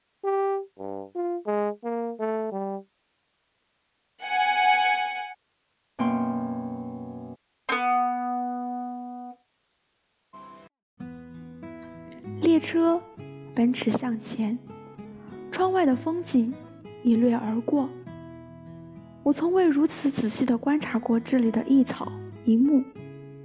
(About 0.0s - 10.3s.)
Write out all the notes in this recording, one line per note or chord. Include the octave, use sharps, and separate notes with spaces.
G4
G2
F4
G#3
A#3
A3
G3
F#5 G#5
F#2 B2 A#3 G5 C6
B3 C4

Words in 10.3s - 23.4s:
列车奔驰向前，窗外的风景一掠而过。我从未如此仔细地观察过这里的一草一木。